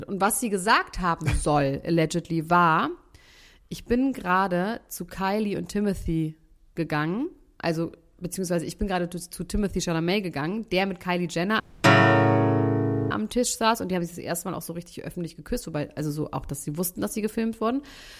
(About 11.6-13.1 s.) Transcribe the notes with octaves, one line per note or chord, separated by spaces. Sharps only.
A2 C#3 F#3 A#4 C#5 B5